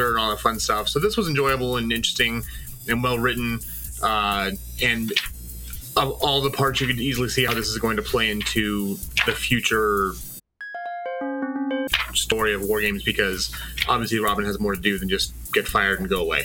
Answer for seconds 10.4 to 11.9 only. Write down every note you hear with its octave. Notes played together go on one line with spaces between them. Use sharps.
G#6
F5
F5
C5
C#4
C4
C#4
C5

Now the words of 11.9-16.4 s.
story of War Games because obviously Robin has more to do than just get fired and go away.